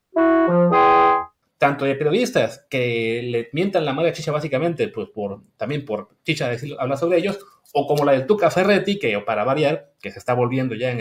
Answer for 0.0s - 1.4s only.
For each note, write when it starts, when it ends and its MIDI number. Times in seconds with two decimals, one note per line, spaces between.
0.15 0.46 64
0.15 0.46 66
0.48 0.66 53
0.71 1.15 40
0.71 1.15 79
0.71 1.15 80
0.71 1.15 84
0.71 1.15 87